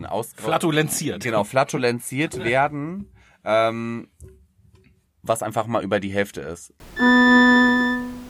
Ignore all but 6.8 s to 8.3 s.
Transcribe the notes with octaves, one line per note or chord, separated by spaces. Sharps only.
B3 A6